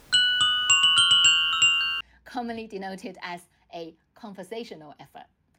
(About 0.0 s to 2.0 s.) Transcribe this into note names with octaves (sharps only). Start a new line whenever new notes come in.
F#6 F#7
D#6 F#7
C#6 F7
F#7
F6 G7
F#7
G6 F7
E6
F7
G6